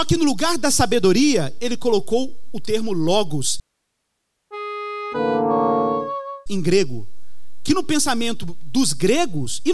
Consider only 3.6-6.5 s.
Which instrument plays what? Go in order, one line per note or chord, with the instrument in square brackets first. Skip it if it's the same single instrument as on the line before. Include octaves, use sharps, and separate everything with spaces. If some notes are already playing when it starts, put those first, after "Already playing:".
[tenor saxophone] G#4
[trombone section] A1 D3 A#3 [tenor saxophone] B4
[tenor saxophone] C#5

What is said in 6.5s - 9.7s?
em grego, que no pensamento dos gregos e